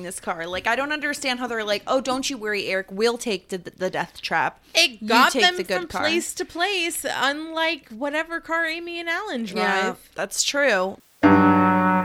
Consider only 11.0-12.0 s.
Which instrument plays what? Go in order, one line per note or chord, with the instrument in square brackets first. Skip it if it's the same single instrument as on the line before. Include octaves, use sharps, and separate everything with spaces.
[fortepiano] G2 [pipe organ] F#3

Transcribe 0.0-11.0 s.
this car. Like, I don't understand how they're like, oh, don't you worry, Eric, we'll take the, the death trap. It got them the good from car." place to place, unlike whatever car Amy and Alan drive. Yeah, that's true.